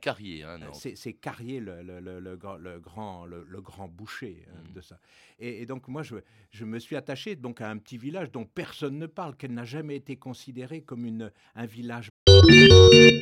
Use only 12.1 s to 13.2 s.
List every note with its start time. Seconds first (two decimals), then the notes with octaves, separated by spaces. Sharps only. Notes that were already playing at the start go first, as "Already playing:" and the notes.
12.27 F#2 G4 B4
12.43 E4
12.49 D3 A#3 F#4
12.61 G4
12.70 F#2 F#4 A#4
12.92 D3 A#3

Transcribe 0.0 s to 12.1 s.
Carrier, hein. C'est, Carrier, le, le- le- le grand- le boucher hein, Mm. de ça. Et, et donc moi, je, je me suis attaché donc à un petit village dont personne ne parle, qui n'a jamais été considéré comme une, un village